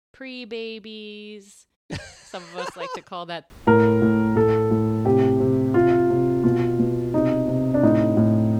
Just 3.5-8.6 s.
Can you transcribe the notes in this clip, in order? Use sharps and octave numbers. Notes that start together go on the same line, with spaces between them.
A2 A#4
A2
A2 A4
A2
C3 G4
C3
C3 F4
C3
B2 F4
B2
C3 D#4
C3
D4
A2 D#4
A2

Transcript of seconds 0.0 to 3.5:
pre babies. Some of us like to call that